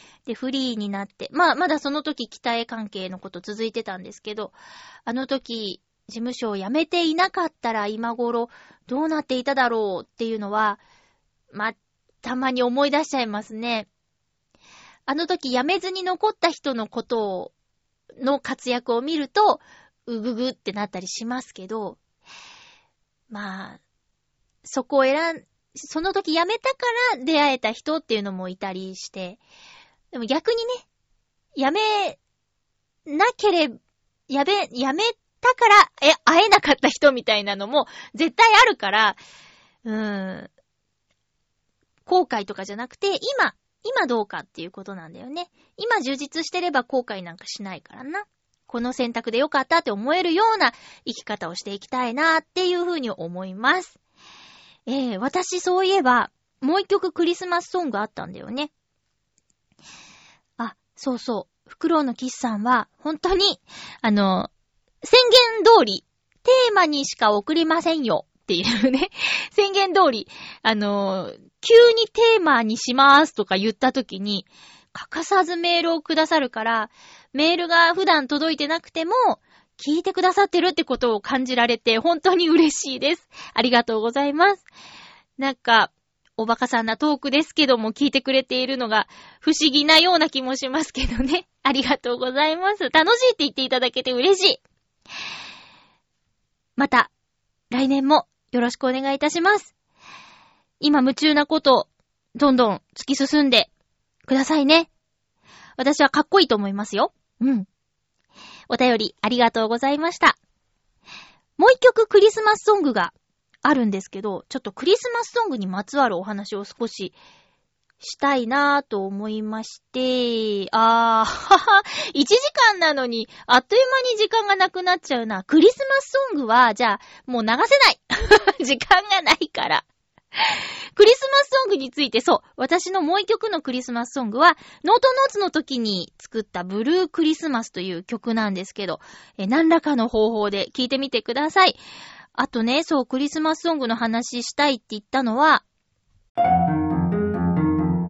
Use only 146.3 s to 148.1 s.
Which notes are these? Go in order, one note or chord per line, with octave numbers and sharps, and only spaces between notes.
F5
F2 F#5
D#3
F2
G#3
F2
D#3
F2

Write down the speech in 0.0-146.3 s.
で、フリーになって、まあ、まだその時、北へ関係のこと続いてたんですけど、あの時、事務所を辞めていなかったら今頃どうなっていただろうっていうのは、まあ、たまに思い出しちゃいますね。あの時辞めずに残った人のことを、の活躍を見ると、うぐぐってなったりしますけど、まあ、そこを選ん、その時辞めたから出会えた人っていうのもいたりして、でも逆にね、辞めなければ、やべ、辞めたから、え、会えなかった人みたいなのも絶対あるから、うーん、後悔とかじゃなくて、今、今どうかっていうことなんだよね。今充実してれば後悔なんかしないからな。この選択でよかったって思えるような生き方をしていきたいなっていうふうに思います。えー、私そういえば、もう一曲クリスマスソングあったんだよね。あ、そうそう。フクロウのキスさんは、本当に、あの、宣言通り、テーマにしか送りませんよっていうね、宣言通り、あの、急にテーマにしますとか言った時に、欠かさずメールをくださるから、メールが普段届いてなくても、聞いてくださってるってことを感じられて、本当に嬉しいです。ありがとうございます。なんか、おバカさんなトークですけども聞いてくれているのが不思議なような気もしますけどね。ありがとうございます。楽しいって言っていただけて嬉しい。また、来年もよろしくお願いいたします。今夢中なこと、どんどん突き進んでくださいね。私はかっこいいと思いますよ。うん。お便りありがとうございました。もう一曲クリスマスソングがあるんですけど、ちょっとクリスマスソングにまつわるお話を少ししたいなぁと思いまして、あー、はは、1時 間なのに、あっという間に時間がなくなっちゃうな。クリスマスソングは、じゃあ、もう流せない時間がないから。クリスマスソングについて、そう、私のもう一曲のクリスマスソングは、ノートノーツの時に作ったブルークリスマスという曲なんですけど、え何らかの方法で聴いてみてください。あとね、そう、クリスマスソングの話したいって言ったのは、